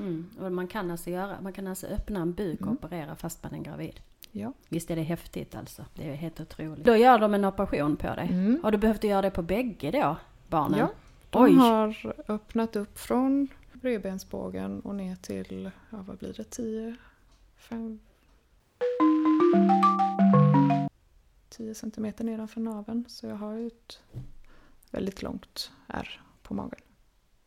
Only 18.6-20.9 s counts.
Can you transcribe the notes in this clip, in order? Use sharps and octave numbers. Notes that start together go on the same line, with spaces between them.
B4
D#4
D#4
F4
G3
G5
D6
G5
G3
D3
C#4
F5